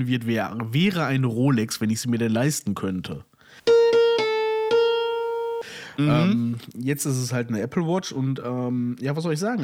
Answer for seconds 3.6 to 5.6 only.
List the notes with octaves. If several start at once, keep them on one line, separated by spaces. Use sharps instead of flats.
A#4
A#4
A4
A#4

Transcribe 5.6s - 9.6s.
Ähm, jetzt ist es halt eine Apple Watch und ähm, ja, was soll ich sagen?